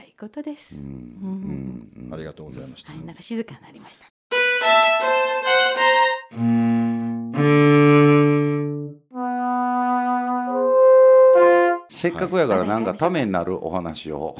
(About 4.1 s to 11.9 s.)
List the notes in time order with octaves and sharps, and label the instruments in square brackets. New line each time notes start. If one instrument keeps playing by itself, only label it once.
[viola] B4
E5 A5
C5 A5
C5 F#5
C5 A#5
[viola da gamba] A#2
D3
[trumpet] B3
[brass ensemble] G#4 C5
[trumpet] F4